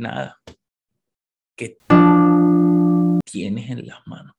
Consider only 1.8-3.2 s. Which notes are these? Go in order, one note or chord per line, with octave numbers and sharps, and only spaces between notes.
F3 D4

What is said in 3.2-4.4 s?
tienes en las manos?